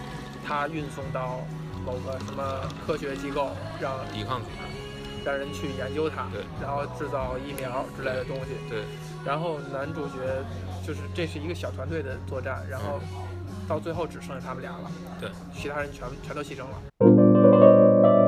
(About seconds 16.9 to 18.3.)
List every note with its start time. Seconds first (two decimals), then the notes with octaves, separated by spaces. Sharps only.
17.00 A#2 G3 B3 D4 F4 A#4 C5
17.17 C5 D5
17.35 C5 D5
17.43 B4 C#5
17.53 C5 D5
17.62 C#5 D#5
18.04 D5 E5